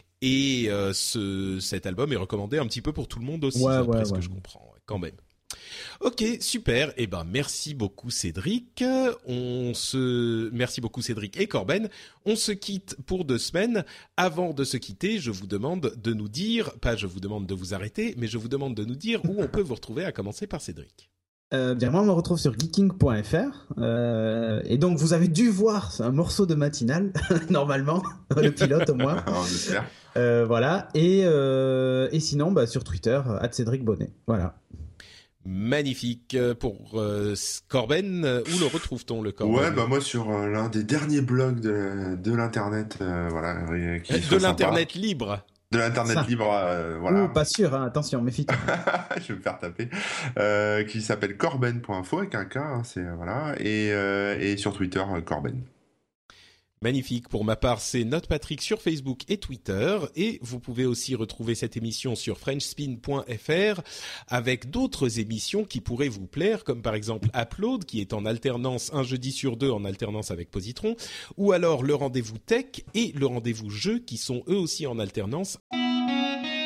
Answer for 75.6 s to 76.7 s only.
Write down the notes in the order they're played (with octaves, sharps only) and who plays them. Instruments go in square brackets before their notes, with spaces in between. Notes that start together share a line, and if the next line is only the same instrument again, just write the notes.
[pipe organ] B3 [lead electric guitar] E4
[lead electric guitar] C#4
D#4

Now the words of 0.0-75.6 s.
Et euh, ce, cet album est recommandé un petit peu pour tout le monde aussi, Ouais, ce que je comprends, quand même. Ok, super. Eh ben, merci beaucoup Cédric. On se, merci beaucoup Cédric et Corben. On se quitte pour deux semaines. Avant de se quitter, je vous demande de nous dire, pas je vous demande de vous arrêter, mais je vous demande de nous dire où on peut vous retrouver, à commencer par Cédric. Euh, bien, moi, on me retrouve sur geeking.fr. Euh, et donc, vous avez dû voir un morceau de matinale, normalement, le pilote au moins. Euh, voilà. Et, euh, et sinon, bah, sur Twitter, à Cédric Bonnet. Voilà. Magnifique. Pour euh, Corben, euh, où le retrouve-t-on le Corben? Ouais, bah moi sur euh, l'un des derniers blogs de, de l'internet, euh, voilà, euh, qui est De l'internet libre. de l'internet libre, euh, voilà. Ouh, pas sûr, hein, attention, méfie-toi. je vais me faire taper, euh, qui s'appelle corben.info avec un K, hein, c'est euh, voilà, et, euh, et sur Twitter euh, Corben. Magnifique. Pour ma part, c'est Note Patrick sur Facebook et Twitter. Et vous pouvez aussi retrouver cette émission sur FrenchSpin.fr avec d'autres émissions qui pourraient vous plaire, comme par exemple Upload, qui est en alternance un jeudi sur deux, en alternance avec Positron, ou alors le rendez-vous tech et le rendez-vous jeu, qui sont eux aussi en alternance